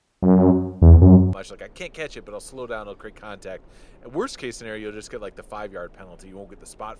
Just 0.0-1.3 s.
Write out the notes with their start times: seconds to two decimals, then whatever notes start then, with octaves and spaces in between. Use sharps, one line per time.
0.23 F#2
0.82 E2
1.02 F#2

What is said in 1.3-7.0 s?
much. Like I can't catch it, but I'll slow down. I'll create contact. And worst case scenario, you'll just get like the five yard penalty. You won't get the spot